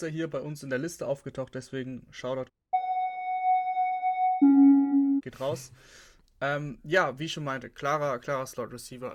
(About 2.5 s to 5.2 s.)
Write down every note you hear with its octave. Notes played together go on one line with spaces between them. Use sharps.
F#5
C#4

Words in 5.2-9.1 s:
geht raus. Ähm, ja, wie ich schon meinte, klarer, klarer Slot-Receiver.